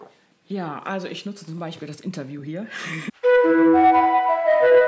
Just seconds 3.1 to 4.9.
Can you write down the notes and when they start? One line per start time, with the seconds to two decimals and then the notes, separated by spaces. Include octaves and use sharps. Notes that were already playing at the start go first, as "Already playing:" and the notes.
3.24 B4
3.44 E4
3.73 F#5
3.93 B5
4.28 E5
4.46 D#5
4.61 B4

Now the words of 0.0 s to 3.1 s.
Ja, also ich nutze zum Beispiel das Interview hier.